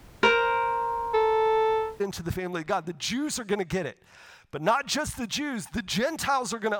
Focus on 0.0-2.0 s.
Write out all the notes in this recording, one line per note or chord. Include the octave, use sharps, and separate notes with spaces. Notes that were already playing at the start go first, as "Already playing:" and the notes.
A#4 C5
A4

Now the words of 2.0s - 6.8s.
into the family of God. The Jews are going to get it. But not just the Jews, the Gentiles are going to